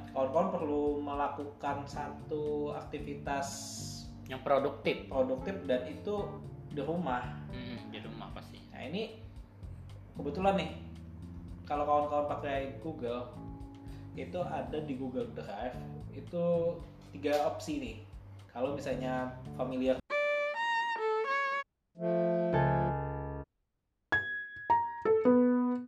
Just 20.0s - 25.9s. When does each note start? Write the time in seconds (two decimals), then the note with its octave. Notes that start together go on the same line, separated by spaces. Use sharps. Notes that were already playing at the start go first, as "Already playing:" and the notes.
20.10 D5
20.57 A#5
20.99 A4
21.27 C#5
21.98 F3 A3
22.53 C#2 A4 G#5
24.12 G#6
24.70 A#5
25.05 A4
25.25 B3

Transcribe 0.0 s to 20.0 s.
Kawan-kawan perlu melakukan satu aktivitas yang produktif. produktif dan itu di rumah. Hmm, di rumah pasti. Nah ini kebetulan nih kalau kawan-kawan pakai Google itu ada di Google Drive itu tiga opsi nih. Kalau misalnya familiar